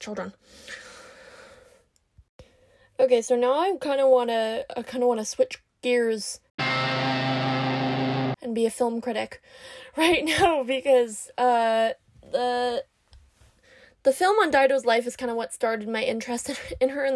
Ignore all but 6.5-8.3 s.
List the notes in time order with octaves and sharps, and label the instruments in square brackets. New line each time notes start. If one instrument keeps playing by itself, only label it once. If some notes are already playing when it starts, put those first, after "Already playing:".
[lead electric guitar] D#2 C3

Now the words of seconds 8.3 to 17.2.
and be a film critic right now because uh the the film on Dido's life is kind of what started my interest in her in